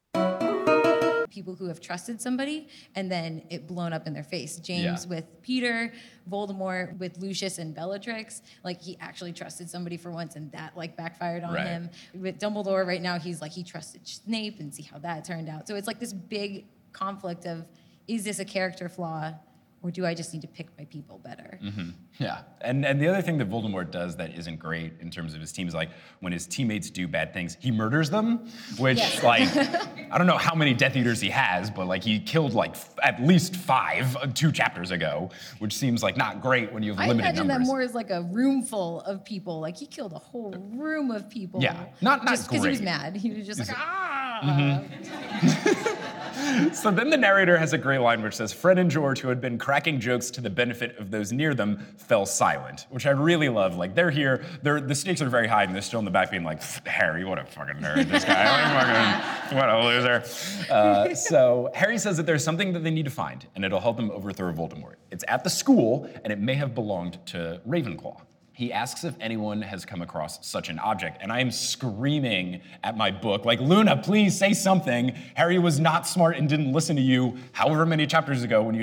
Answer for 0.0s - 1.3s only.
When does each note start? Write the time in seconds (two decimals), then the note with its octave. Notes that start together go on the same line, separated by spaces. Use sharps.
0.14 F#3 E4
0.40 A#3 E4
0.48 G#4
0.53 F#4
0.67 D#4 A#4
0.84 E4
1.01 E4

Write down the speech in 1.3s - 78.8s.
people who have trusted somebody and then it blown up in their face. James Yeah. with Peter, Voldemort with Lucius and Bellatrix. Like he actually trusted somebody for once, and that like backfired on Right. him. With Dumbledore, right now, he's like he trusted Snape, and see how that turned out. So it's like this big conflict of is this a character flaw, or do I just need to pick my people better? Mhm. Yeah, and and the other thing that Voldemort does that isn't great in terms of his team is like when his teammates do bad things, he murders them. Which Yes. like I don't know how many Death Eaters he has, but like he killed like f- at least five uh, two chapters ago, which seems like not great when you have I limited imagine numbers. that more as like a room full of people. Like he killed a whole room of people. Yeah, not- not just because he was mad. He was just like, Is ah. so then the narrator has a great line which says Fred and George, who had been cracking jokes to the benefit of those near them, fell silent, which I really love. Like they're here, they're the stakes are very high, and they're still in the back being like, Harry, what a fucking nerd, this guy, fucking, what a loser. Uh, so Harry says that there's something that they need to find, and it'll help them overthrow Voldemort. It's at the school, and it may have belonged to Ravenclaw. He asks if anyone has come across such an object, and I am screaming at my book, like, Luna, please say something. Harry was not smart and didn't listen to you however many chapters ago when you